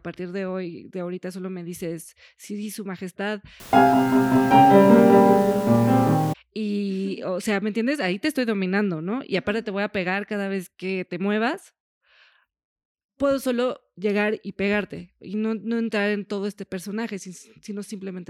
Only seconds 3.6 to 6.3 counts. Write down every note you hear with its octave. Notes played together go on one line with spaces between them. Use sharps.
C3 F5 G#5
C3
C3
C3
C#3 G5 A#5
G3
A#3
G3
G#3
G#3
A#2
C4
D#3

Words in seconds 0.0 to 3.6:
partir de hoy, de ahorita solo me dices, sí, su majestad,